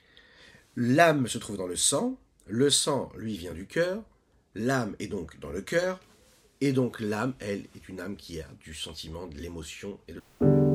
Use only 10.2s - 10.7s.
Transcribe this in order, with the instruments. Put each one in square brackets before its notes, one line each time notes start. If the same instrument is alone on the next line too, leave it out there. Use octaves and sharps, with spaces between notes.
[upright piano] E2 D3 G3